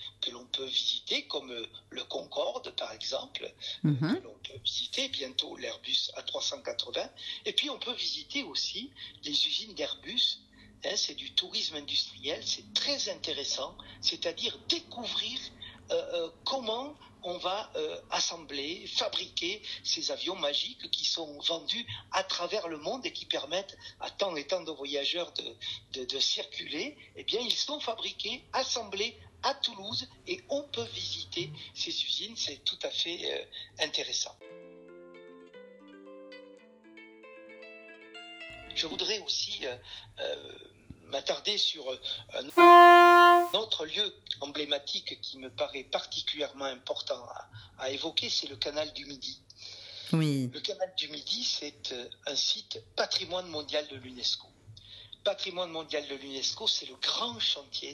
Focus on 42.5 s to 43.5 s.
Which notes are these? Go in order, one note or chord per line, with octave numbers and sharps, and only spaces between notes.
F4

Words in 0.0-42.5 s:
que l'on peut visiter comme euh, le Concorde par exemple Mhm. que l'on peut visiter bientôt l'Airbus A380 et puis on peut visiter aussi les usines d'Airbus c'est du tourisme industriel, c'est très intéressant, c'est-à-dire découvrir euh, euh, comment on va euh, assembler, fabriquer ces avions magiques qui sont vendus à travers le monde et qui permettent à tant et tant de voyageurs de, circuler. Eh bien, ils sont fabriqués, assemblés à Toulouse et on peut visiter ces usines, c'est tout à fait intéressant. Je voudrais aussi euh, euh, m'attarder sur un